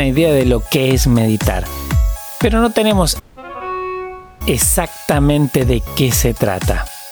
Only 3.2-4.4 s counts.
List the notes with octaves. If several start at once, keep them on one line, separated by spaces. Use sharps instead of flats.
C4
F4
C#5
B3
F#4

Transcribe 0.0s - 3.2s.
idea de lo que es meditar, pero no tenemos